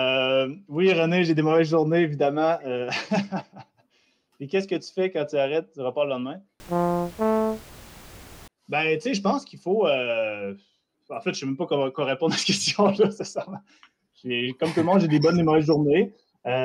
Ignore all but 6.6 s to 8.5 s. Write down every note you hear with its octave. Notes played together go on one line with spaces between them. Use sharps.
F3
A3